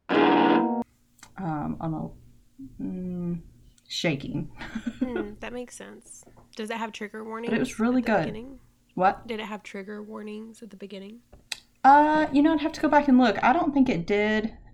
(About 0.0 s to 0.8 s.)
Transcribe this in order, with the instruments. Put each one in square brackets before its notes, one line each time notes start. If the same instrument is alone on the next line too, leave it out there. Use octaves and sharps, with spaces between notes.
[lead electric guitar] F#2 D3 [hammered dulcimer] B2 A#3 [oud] B3 D#4 G#4 [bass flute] E4